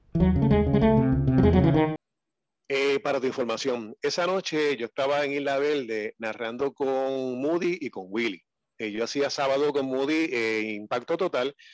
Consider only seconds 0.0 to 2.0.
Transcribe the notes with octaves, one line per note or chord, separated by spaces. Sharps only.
E3
D#2 F#3
C#3
A3
D#2 G#3
C#3
G#3
C#2 A3
C3
C#2
C3
F#3
E2 G#3
F#3
C#3
E3
D#3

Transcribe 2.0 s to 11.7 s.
Eh, para tu información, esa noche yo estaba en Isla Verde narrando con Moody y con Willy. Eh, yo hacía sábado con Moody eh, Impacto Total,